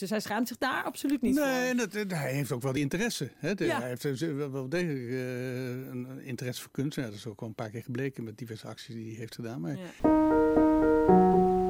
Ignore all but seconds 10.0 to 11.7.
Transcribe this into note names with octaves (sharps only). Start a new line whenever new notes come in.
D#4
A#4
D#4
A#4
F#3
F#3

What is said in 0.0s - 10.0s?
Dus hij schaamt zich daar absoluut niet nee, voor. en dat, en hij heeft ook wel die interesse. Hè? De- Ja. Hij heeft dus wel, wel degelijk eh, een interesse voor kunst. Ja, dat is ook wel een paar keer gebleken met diverse acties die hij heeft gedaan. Maar, Ja.